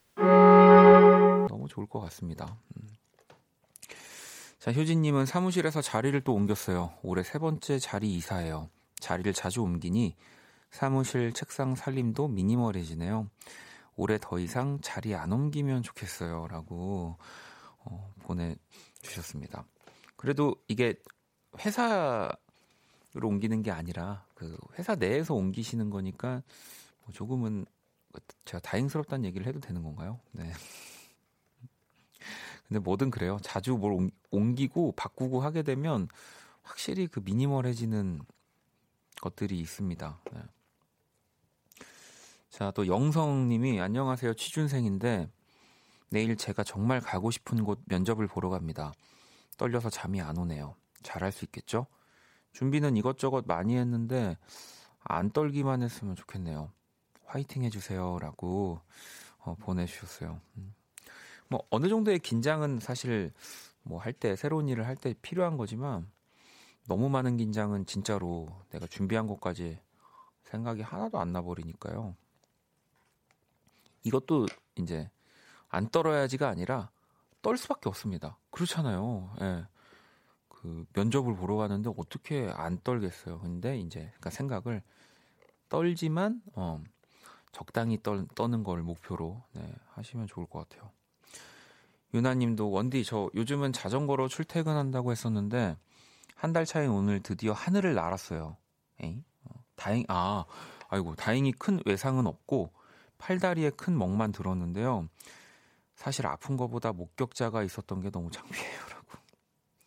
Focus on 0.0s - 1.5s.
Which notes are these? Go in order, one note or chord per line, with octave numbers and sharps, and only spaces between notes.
F#3 G#4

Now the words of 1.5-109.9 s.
너무 좋을 것 같습니다. 음. 자, 효진님은 사무실에서 자리를 또 옮겼어요. 올해 세 번째 자리 이사예요. 자리를 자주 옮기니 사무실 책상 살림도 미니멀해지네요. 올해 더 이상 자리 안 옮기면 좋겠어요. 라고 어, 보내주셨습니다. 그래도 이게 회사로 옮기는 게 아니라 그 회사 내에서 옮기시는 거니까 뭐 조금은 제가 다행스럽다는 얘기를 해도 되는 건가요? 네. 근데 뭐든 그래요. 자주 뭘 옮기고 바꾸고 하게 되면 확실히 그 미니멀해지는 것들이 있습니다. 네. 자, 또 영성님이 안녕하세요. 취준생인데 내일 제가 정말 가고 싶은 곳 면접을 보러 갑니다. 떨려서 잠이 안 오네요. 잘할 수 있겠죠? 준비는 이것저것 많이 했는데 안 떨기만 했으면 좋겠네요. 화이팅 해주세요라고 어, 보내주셨어요. 음. 뭐 어느 정도의 긴장은 사실 뭐할때 새로운 일을 할때 필요한 거지만 너무 많은 긴장은 진짜로 내가 준비한 것까지 생각이 하나도 안 나버리니까요. 이것도 이제 안 떨어야지가 아니라 떨 수밖에 없습니다. 그렇잖아요. 예. 그 면접을 보러 가는데 어떻게 안 떨겠어요. 근데 이제 그러니까 생각을 떨지만 어 적당히 떨, 떠는 걸 목표로 네, 하시면 좋을 것 같아요. 유나님도 원디 저 요즘은 자전거로 출퇴근한다고 했었는데 한달 차인 오늘 드디어 하늘을 날았어요. 에이? 어, 다행 아 아이고 다행히 큰 외상은 없고 팔다리에 큰 멍만 들었는데요. 사실 아픈 거보다 목격자가 있었던 게 너무 창피해요라고.